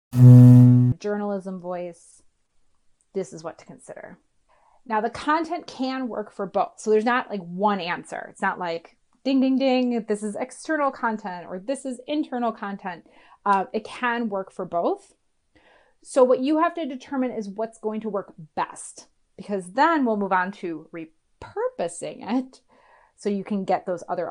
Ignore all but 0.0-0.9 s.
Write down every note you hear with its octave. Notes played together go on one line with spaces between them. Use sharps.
B2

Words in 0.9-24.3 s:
journalism voice? This is what to consider. Now, the content can work for both. So there's not like one answer. It's not like ding, ding, ding, this is external content or this is internal content. Uh, it can work for both. So, what you have to determine is what's going to work best because then we'll move on to repurposing it so you can get those other